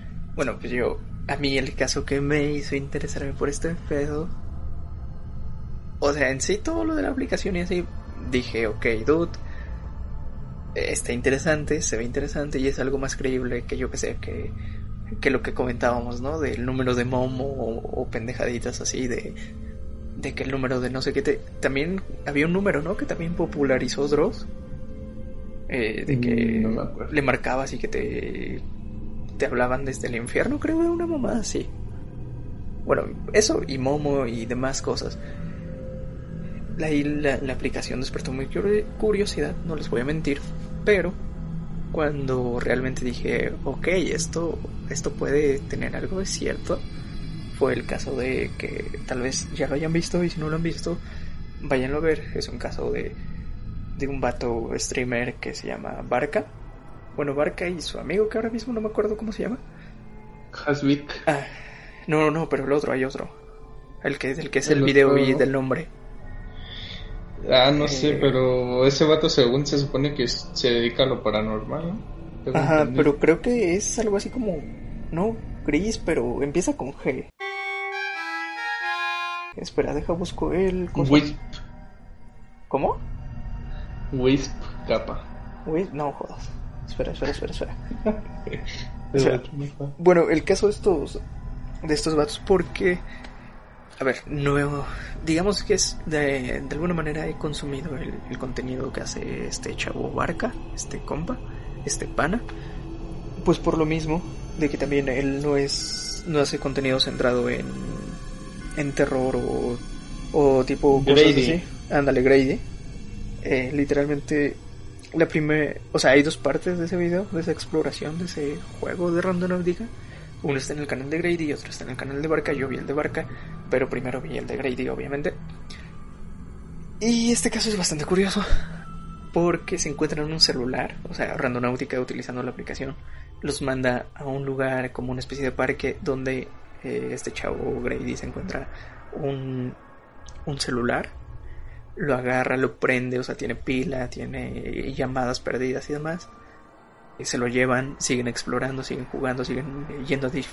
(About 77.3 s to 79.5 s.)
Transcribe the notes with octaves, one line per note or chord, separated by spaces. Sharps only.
G4 C#6
G5 G#5
E4
A#4
F4